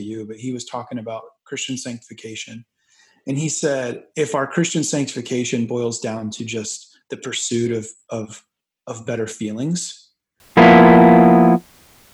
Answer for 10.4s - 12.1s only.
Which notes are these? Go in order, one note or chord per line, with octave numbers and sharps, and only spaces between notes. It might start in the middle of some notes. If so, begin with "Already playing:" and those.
F3 A#3 B3 E4